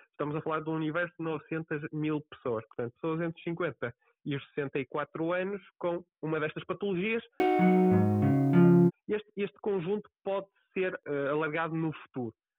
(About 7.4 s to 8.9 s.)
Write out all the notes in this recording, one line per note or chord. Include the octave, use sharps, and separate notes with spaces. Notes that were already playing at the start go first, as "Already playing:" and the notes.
Already playing: D#4 F#4
F#3
G#2
C#3
F3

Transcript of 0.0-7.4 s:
Estamos a falar de um universo de 900 mil pessoas, portanto, pessoas entre os 50 e os 64 anos com uma destas patologias.